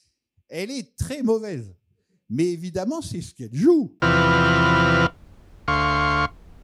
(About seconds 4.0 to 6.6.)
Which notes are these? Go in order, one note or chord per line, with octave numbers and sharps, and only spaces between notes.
E2 C3 E3 F3 B4 F6
D2 F5 C6 C#6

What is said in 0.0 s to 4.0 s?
Elle est très mauvaise. Mais évidemment, c'est ce qu'elle joue.